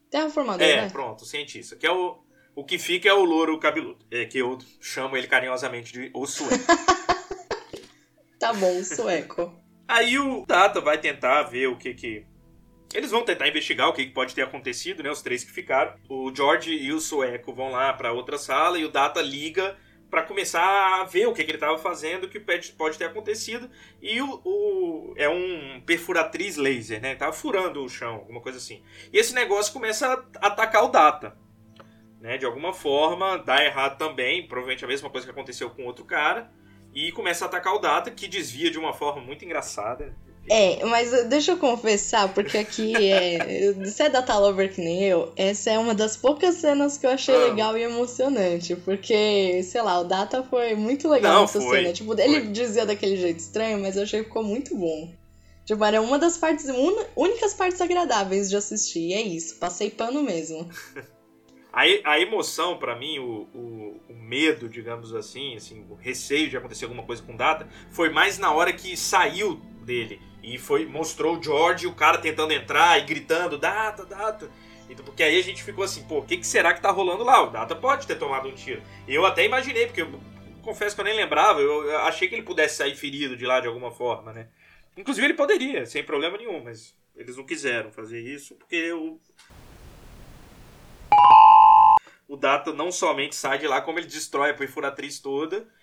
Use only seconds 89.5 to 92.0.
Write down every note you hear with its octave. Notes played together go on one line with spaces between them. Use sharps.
G#5
B5
C6
A5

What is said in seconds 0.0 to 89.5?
Terraformador, É, né? pronto, cientista. Que é o, o que fica é o louro cabeludo. É, que eu chamo ele carinhosamente de o sueco. Tá bom, sueco. Aí o Data vai tentar ver o que que. Eles vão tentar investigar o que que pode ter acontecido, né? Os três que ficaram. O George e o Sueco vão lá pra outra sala e o Data liga pra começar a ver o que, que ele tava fazendo, o que pode ter acontecido. E o, o- é um perfuratriz laser, né? Tava furando o chão, alguma coisa assim. E esse negócio começa a atacar o Data. Né? De alguma forma, dá errado também, provavelmente a mesma coisa que aconteceu com outro cara. E começa a atacar o Data, que desvia de uma forma muito engraçada. É, mas deixa eu confessar, porque aqui é. Você é data lover que nem eu, essa é uma das poucas cenas que eu achei Ah. legal e emocionante. Porque, sei lá, o Data foi muito legal Não, nessa foi, cena. Tipo, ele foi. dizia daquele jeito estranho, mas eu achei que ficou muito bom. Tipo, era uma das partes, un- únicas partes agradáveis de assistir. E é isso, passei pano mesmo. A, a emoção, pra mim, o, o, o medo, digamos assim, assim, o receio de acontecer alguma coisa com o Data, foi mais na hora que saiu dele. E foi mostrou o George, o cara tentando entrar e gritando, Data, Data. Então, porque aí a gente ficou assim, pô, o que, que será que tá rolando lá? O Data pode ter tomado um tiro. Eu até imaginei, porque eu confesso que eu nem lembrava, eu, achei que ele pudesse sair ferido de lá de alguma forma, né? Inclusive ele poderia, sem problema nenhum, mas eles não quiseram fazer isso, porque o,